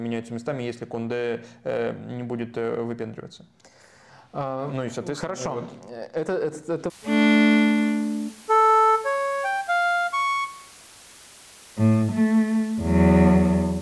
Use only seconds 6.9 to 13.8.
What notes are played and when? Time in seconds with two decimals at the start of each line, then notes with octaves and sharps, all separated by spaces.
7.05 A3 D4
8.49 A4
9.05 C#5
9.44 G5
9.68 F5
10.13 C#6
11.78 A2
12.13 A3
12.81 E2 F#3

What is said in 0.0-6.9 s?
меняются местами, если Конде э, не будет э, выпендриваться. А, ну и, соответственно... Хорошо, вот... это, это, это